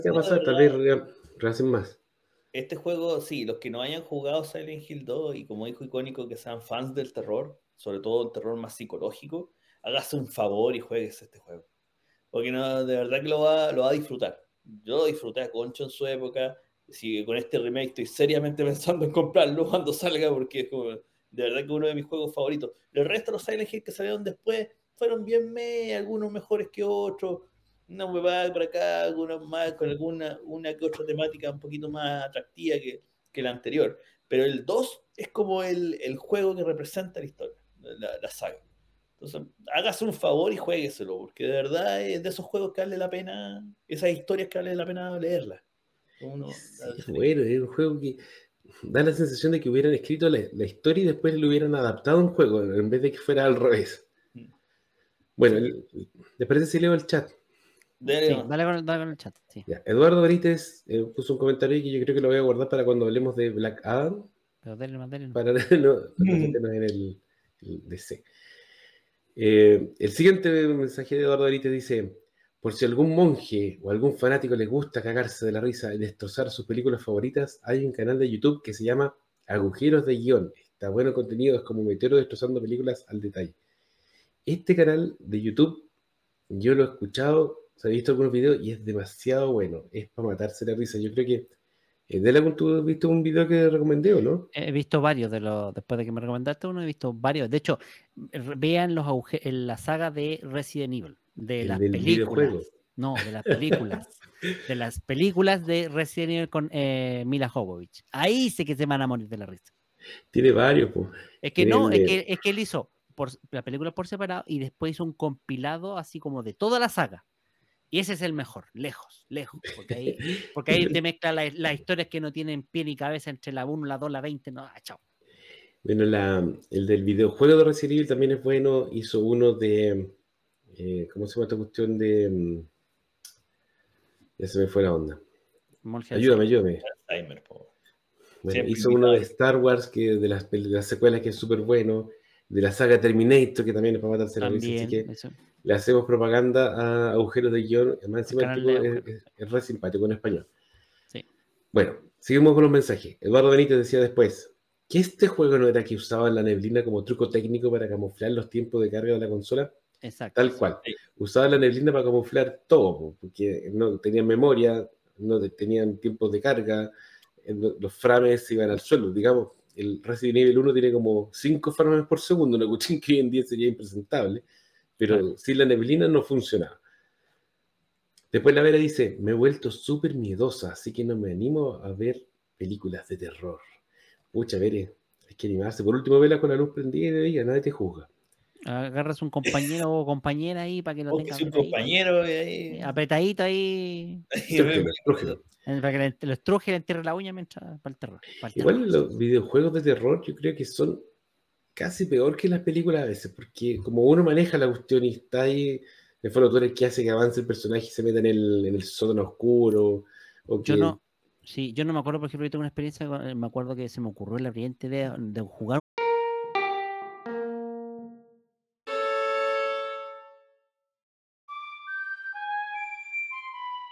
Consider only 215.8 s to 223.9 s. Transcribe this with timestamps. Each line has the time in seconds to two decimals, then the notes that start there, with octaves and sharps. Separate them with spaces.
215.98 A#4
216.55 G4
217.26 A#3
218.87 A4 C#5
221.49 D6
221.87 G6
222.34 G#5
222.74 D7
223.31 C6
223.53 B5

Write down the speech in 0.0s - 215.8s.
qué va a pasar, tal vez re- rehacen más. Este juego, sí, los que no hayan jugado Silent Hill 2 y como dijo icónico que sean fans del terror, sobre todo el terror más psicológico, hágase un favor y juegues este juego. Porque no, de verdad que lo va, a disfrutar. Yo disfruté a Concho en su época. Si con este remake estoy seriamente pensando en comprarlo cuando salga, porque es como, de verdad que uno de mis juegos favoritos. El resto de los Silent Hill que salieron después fueron bien me, algunos mejores que otros. Una huevada por acá, algunos más, con alguna una que otra temática un poquito más atractiva que, que la anterior. Pero el 2 es como el, el juego que representa la historia, la, la saga. Entonces, hágase un favor y juegueselo, porque de verdad es de esos juegos que vale la pena, esas historias que vale la pena leerlas. Uno- Sí, es bueno, es un juego que da la sensación de que hubieran escrito la, la historia y después lo hubieran adaptado a un juego, en vez de que fuera al revés. Mm. Bueno, ¿les parece si leo el chat? Sí, dale con, el, dale con el chat, sí. Ya, Eduardo Benítez eh, puso un comentario ahí que yo creo que lo voy a guardar para cuando hablemos de Black Adam, Pero dale más. para no, en el, el DC. Eh, el siguiente mensaje de Eduardo Benítez dice: Por si algún monje o algún fanático le gusta cagarse de la risa y destrozar sus películas favoritas, hay un canal de YouTube que se llama Agujeros de Guión. Está bueno contenido, es como Meteoro destrozando películas al detalle. Este canal de YouTube, yo lo he escuchado, o sea, he visto algunos videos y es demasiado bueno. Es para matarse la risa. Yo creo que. Eh, Delagun, ¿tú has visto un video que recomendé o no? He visto varios de los, después de que me recomendaste uno, he visto varios. De hecho, vean los en la saga de Resident Evil, de El las del películas. videojuego. No, de las películas. de las películas de Resident Evil con eh, Mila Jovovich. Ahí sé que se van a morir de la risa. Tiene varios, pues. Es que no, El es de- que, es que él hizo por, la película por separado y después hizo un compilado así como de toda la saga. Y ese es el mejor, lejos, lejos. Porque ahí, porque ahí te mezcla la- las historias que no tienen pie ni cabeza entre la 1, la 2, la 20. No, ah, chao. Bueno, la- el del videojuego de Resident Evil también es bueno. Hizo uno de. eh, ¿Cómo se llama esta cuestión de.? mm, Ya se me fue la onda. Ayúdame, ayúdame. Alzheimer, po. Bueno, hizo uno de Star Wars, que de las, de las secuelas, que es súper bueno. De la saga Terminator, que también es para matarse la risa. Así que eso. le hacemos propaganda a agujeros de guion. Además, encima el tipo es, es- es re simpático en español. Sí. Bueno, Seguimos con los mensajes. Eduardo Benítez decía después que este juego no era que usaba la neblina como truco técnico para camuflar los tiempos de carga de la consola. Exacto. Tal cual. Usaba la neblina para camuflar todo, po, porque no tenían memoria, no te- tenían tiempos de carga, los frames iban al suelo. Digamos, el Resident Evil 1 tiene como 5 frames por segundo, una cuestión que hoy en día sería impresentable, pero sin la neblina no funcionaba. Después la Vera dice, me he vuelto súper miedosa, así que no me animo a ver películas de terror. Pucha, Vere, hay que animarse. Por último, vela con la luz prendida y de día, nadie te juzga. Agarras un compañero o compañera ahí para que lo O que tenga si un apretadito. compañero ahí. Eh, apretadito ahí, para que le- lo estruje y le entierre la uña mientras para el terror. para el Igual terror. los videojuegos de terror yo creo que son casi peor que las películas a veces, porque como uno maneja la cuestión y está ahí, el fondo tú eres el que hace que avance el personaje y se meta en el, en el sótano oscuro. O que, Yo no, sí, yo no me acuerdo, por ejemplo, yo tengo una experiencia, eh, me acuerdo que se me ocurrió la brillante idea de jugar